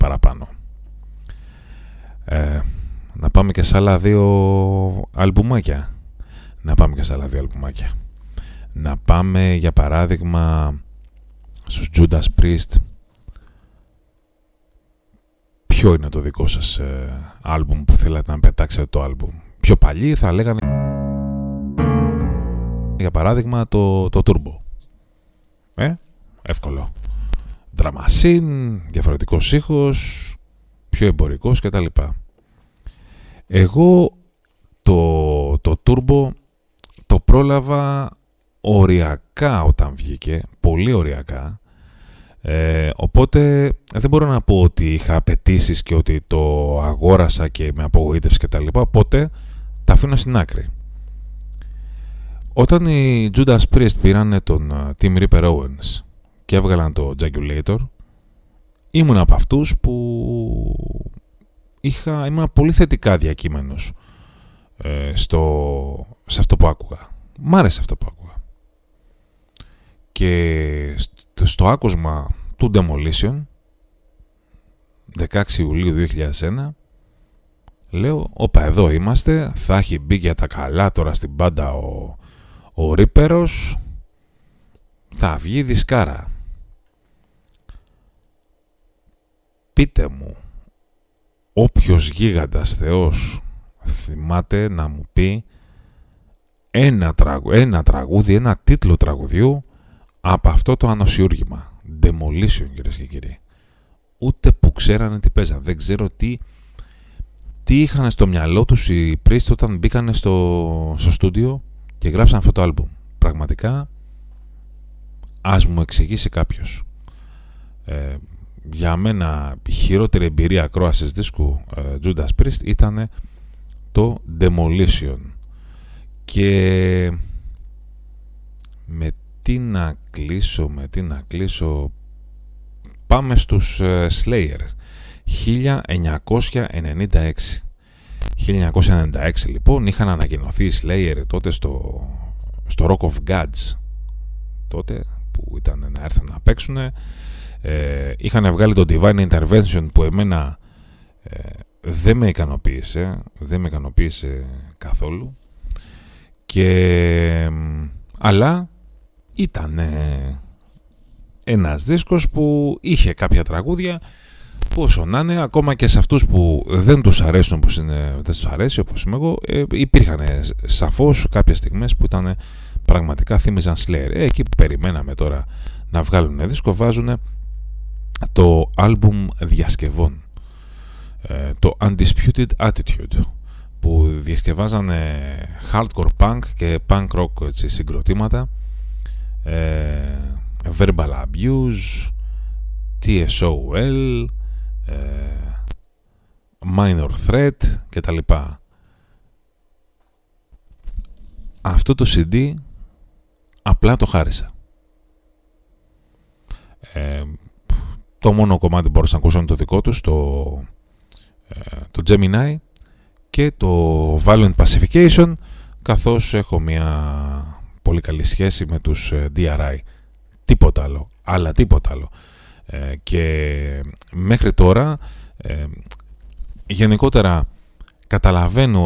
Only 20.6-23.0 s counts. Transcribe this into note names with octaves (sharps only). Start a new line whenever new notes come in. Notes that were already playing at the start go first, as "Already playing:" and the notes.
C#2
D#2 C#3 A3 A#3
A#1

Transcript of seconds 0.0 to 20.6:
παραπάνω. Ε, να πάμε και σε άλλα δύο αλμπουμάκια. Να πάμε και σε άλλα δύο αλμπουμάκια. Να πάμε για παράδειγμα στους Judas Priest ποιο είναι το δικό σας ε, άλμπουμ που θέλατε να πετάξετε το άλμπουμ; Πιο παλιοί θα λέγανε